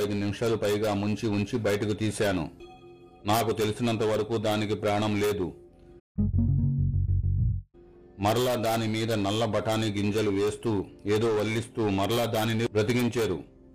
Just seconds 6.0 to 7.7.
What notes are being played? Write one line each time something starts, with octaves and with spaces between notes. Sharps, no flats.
F#1 G#3
F#1 A#3
C#3
C#3 A#3
F#1
F#1
F#1
F#1
A#1